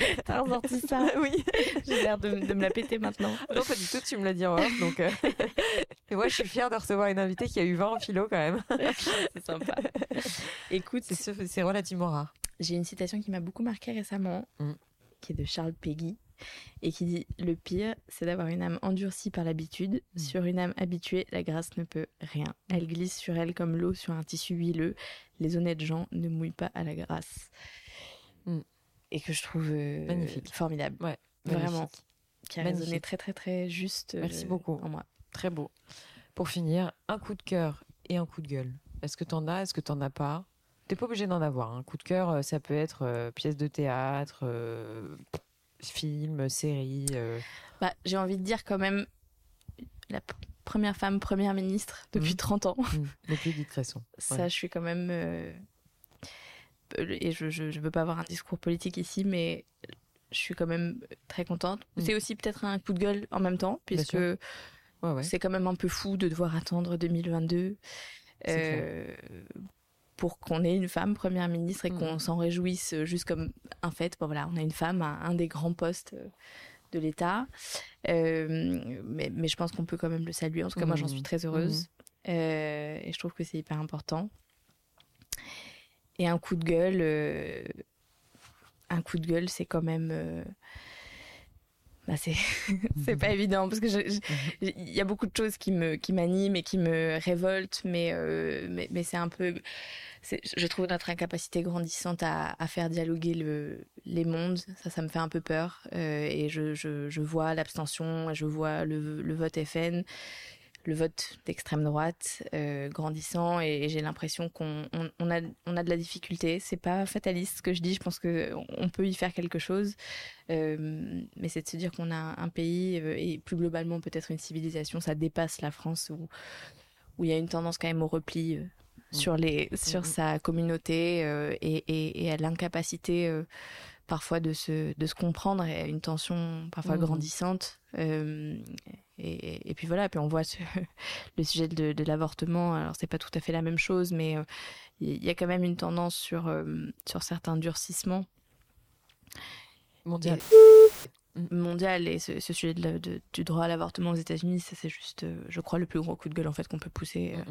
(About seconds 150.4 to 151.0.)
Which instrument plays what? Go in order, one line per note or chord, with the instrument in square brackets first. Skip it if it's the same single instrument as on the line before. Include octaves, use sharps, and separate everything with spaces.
[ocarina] A4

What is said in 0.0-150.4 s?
T'as ressorti ça Oui. J'ai l'air de, me la péter maintenant. Non, pas du tout, tu me l'as dit en off, donc... Euh, et moi, je suis fière de recevoir une invitée qui a eu 20 en philo quand même. C'est sympa. Écoute... C'est relativement rare. J'ai une citation qui m'a beaucoup marquée récemment, mm. qui est de Charles Peggy et qui dit Le pire, c'est d'avoir une âme endurcie par l'habitude. Mm. Sur une âme habituée, la grâce ne peut rien. Elle glisse sur elle comme l'eau sur un tissu huileux. Les honnêtes gens ne mouillent pas à la grâce. Mm. Et que je trouve euh, magnifique, formidable. Ouais, vraiment. Qui a résonné très, très, très juste. Merci euh, beaucoup. En moi. Très beau. Pour finir, un coup de cœur et un coup de gueule. Est-ce que t'en as Est-ce que t'en as pas? T'es pas obligé d'en avoir. Un coup de cœur, euh, ça peut être pièce de théâtre, films, séries euh. bah, J'ai envie de dire quand même la première femme première ministre depuis 30 mmh. ans. Mmh. Depuis Guy. Ça, je suis quand même... Euh, et je, je, veux pas avoir un discours politique ici, mais je suis quand même très contente. Mmh. C'est aussi peut-être un coup de gueule en même temps, puisque c'est quand même un peu fou de devoir attendre 2022 pour qu'on ait une femme première ministre et qu'on mm. s'en réjouisse juste comme un fait. Bon voilà, on a une femme à un des grands postes euh, de l'État, euh, mais, mais, je pense qu'on peut quand même le saluer. En tout cas, moi, j'en suis très heureuse mm. euh, et je trouve que c'est hyper important. Et un coup de gueule, euh, un coup de gueule, c'est quand même bah c'est c'est pas évident parce que il y a beaucoup de choses qui me qui m'animent et qui me révoltent mais euh, mais, mais c'est un peu je trouve notre incapacité grandissante à, à faire dialoguer le, les mondes. Ça ça me fait un peu peur euh, et je, je, je vois l'abstention je vois le, le vote FN le vote d'extrême droite euh, grandissant et, j'ai l'impression qu'on on, a on a de la difficulté. C'est pas fataliste ce que je dis. Je pense que on peut y faire quelque chose, euh, mais c'est de se dire qu'on a un pays euh, et plus globalement peut-être une civilisation. Ça dépasse la France où où il y a une tendance quand même au repli euh, sur les sur mm-hmm. sa communauté euh, et, et, et à l'incapacité parfois de se de se comprendre et une tension parfois mm-hmm. grandissante euh, et, et, puis voilà, puis on voit ce, le sujet de, de l'avortement. Alors c'est pas tout à fait la même chose, mais euh, il y a quand même une tendance sur euh, sur certains durcissements mondial.